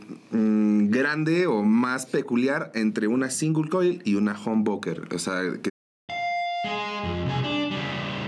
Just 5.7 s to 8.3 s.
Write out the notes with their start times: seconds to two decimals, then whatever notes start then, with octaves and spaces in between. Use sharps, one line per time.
6.10 F5
6.64 G#3 G#4
7.04 F2
7.25 C2 G#4
7.44 D4
7.71 C#3 G3